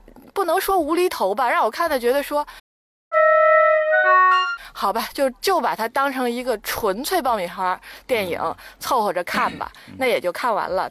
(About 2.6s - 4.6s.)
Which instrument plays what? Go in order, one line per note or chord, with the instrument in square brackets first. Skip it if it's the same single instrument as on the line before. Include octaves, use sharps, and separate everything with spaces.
[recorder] D#5 [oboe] E5
[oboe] F#5
F#4
[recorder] F6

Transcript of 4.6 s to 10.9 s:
好吧，就就把它当成一个纯粹爆米花电影凑合着看吧，那也就看完了。